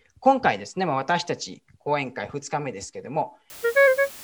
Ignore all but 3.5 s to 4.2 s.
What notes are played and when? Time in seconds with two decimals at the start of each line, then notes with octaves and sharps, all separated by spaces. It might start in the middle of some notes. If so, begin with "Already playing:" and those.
3.64 A#4
3.76 C#5
3.87 C5
3.98 C#5